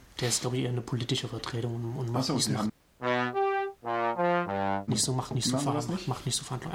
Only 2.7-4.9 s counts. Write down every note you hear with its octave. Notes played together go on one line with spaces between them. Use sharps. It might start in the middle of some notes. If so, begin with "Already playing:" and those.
B2
G4
A#2
F3
G2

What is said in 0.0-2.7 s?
der ist, glaube ich, eher eine politische Vertretung und, und Ach macht, so, nicht, macht